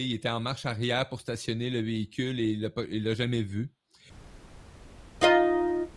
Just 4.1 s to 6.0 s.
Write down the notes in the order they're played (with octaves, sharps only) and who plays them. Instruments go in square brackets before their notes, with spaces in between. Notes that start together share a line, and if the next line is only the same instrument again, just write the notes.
[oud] D#4 F4 D#5